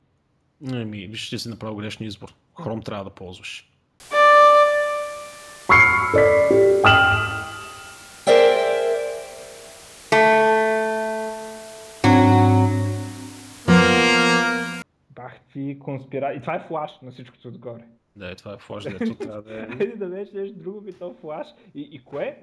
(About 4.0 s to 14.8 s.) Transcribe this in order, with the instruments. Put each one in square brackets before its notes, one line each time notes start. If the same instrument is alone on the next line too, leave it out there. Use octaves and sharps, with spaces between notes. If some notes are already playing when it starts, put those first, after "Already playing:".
[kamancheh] D5
[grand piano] B5 C#6 E6 F6 C7 C#7
A4 D5 B6
G4
G5 D#6 F6 E7 F#7
[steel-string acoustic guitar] G#4 A#4 C5 D5 E5 G5
[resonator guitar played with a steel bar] A3
[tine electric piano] G#2 C4 D4 [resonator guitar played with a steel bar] F#3
[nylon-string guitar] F3 B3 [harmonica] A#3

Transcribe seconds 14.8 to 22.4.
бах ти конспира... И това е флаш на всичкото отгоре. Да, е, това е флаж, дето трябва да е. Хайде да беше нещо друго би то флаш. И, и кое?